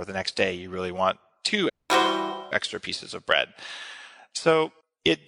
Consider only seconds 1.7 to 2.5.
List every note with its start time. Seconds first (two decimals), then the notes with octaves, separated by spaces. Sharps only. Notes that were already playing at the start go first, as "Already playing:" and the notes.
1.90 E3 G3 F#4 C5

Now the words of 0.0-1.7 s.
the next day you really want two